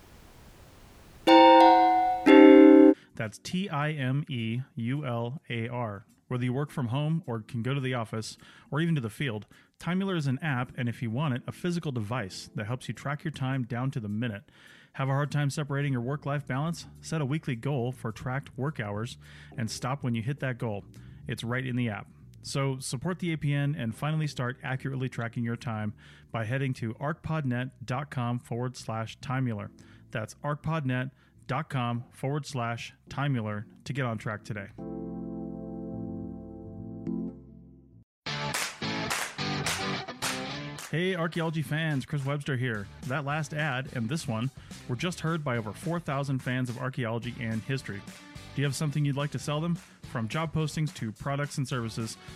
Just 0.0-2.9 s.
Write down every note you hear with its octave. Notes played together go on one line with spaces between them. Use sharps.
E4 C5 G5 A#5
F#5
C#4 D#4 G4 C5